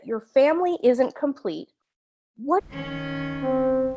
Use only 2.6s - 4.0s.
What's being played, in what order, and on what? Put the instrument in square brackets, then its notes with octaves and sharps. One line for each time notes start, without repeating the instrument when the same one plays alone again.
[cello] D#3 C#4
[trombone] C4